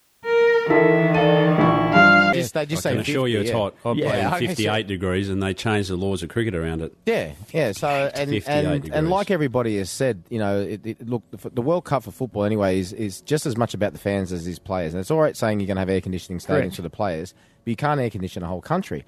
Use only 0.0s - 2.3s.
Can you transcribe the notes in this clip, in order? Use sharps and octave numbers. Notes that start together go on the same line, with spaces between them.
A#4
D#3 E3 E4 A4 A#4 E5
A4 D5 F5 D#7
A#1 E4 C#6
G2 F3 G3 F5